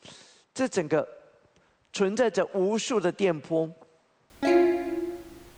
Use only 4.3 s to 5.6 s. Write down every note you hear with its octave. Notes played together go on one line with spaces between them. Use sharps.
C#4 E4 F4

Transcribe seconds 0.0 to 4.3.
这整个存在着无数的电波，